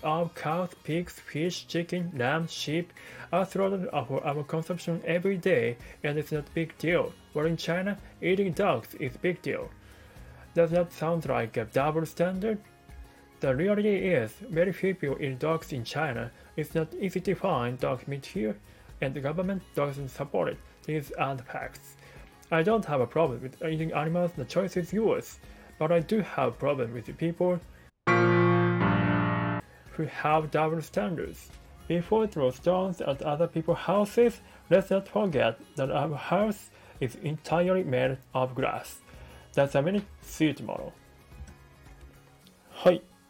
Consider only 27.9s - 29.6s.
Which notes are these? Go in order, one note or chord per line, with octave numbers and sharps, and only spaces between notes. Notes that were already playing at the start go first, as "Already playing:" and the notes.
A#2 F3 C#6 F6 B6 D7
A#1 G2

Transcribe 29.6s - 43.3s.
who have double standards. Before we throw stones at other people's houses, let's not forget that our house is entirely made of glass. That's a very sweet model. はい。